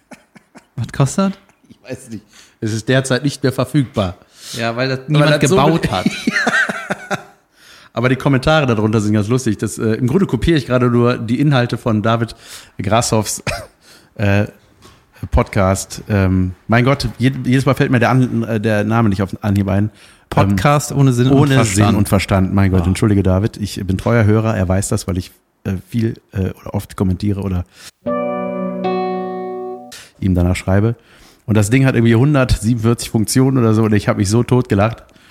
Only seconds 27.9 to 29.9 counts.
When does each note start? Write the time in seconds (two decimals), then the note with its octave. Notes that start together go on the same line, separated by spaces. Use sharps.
28.06 F#3 B3 D5
28.84 F#4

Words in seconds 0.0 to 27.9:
Was kostet? Ich weiß nicht. Es ist derzeit nicht mehr verfügbar. Ja, weil das niemand das so gebaut be- hat. Aber die Kommentare darunter sind ganz lustig. Das, äh, Im Grunde kopiere ich gerade nur die Inhalte von David Grashoffs äh, Podcast. Ähm, mein Gott, jed jedes Mal fällt mir der, An äh, der Name nicht auf Anhieb ein. Podcast ohne Sinn Ähm, und ohne Verstand. Sinn und Verstand. Mein Gott, Ah. entschuldige David. Ich bin treuer Hörer. Er weiß das, weil ich äh, viel äh, oder oft kommentiere oder